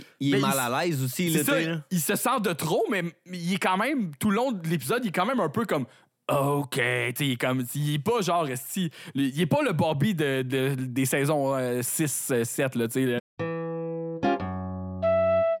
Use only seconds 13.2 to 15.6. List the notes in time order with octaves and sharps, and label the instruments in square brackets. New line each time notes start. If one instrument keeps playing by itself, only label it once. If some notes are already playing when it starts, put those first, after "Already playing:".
[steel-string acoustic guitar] E3
C#4 F4 G4
F#2
[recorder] E5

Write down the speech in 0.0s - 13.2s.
il Mais est mal il- à l'aise aussi. Là, ça, là. il se sent de trop, mais il est quand même, tout le long de l'épisode, il est quand même un peu comme. OK, il est comme. Il est pas genre. Il est pas le Bobby de, de- des saisons 6, 7, là, tu sais.